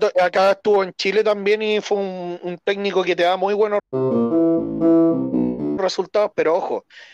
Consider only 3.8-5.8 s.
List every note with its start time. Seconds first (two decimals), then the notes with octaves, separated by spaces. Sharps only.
3.92 C3
4.10 A#2
4.30 E3
4.57 A1
4.80 E3
5.11 C2
5.32 B1
5.58 D2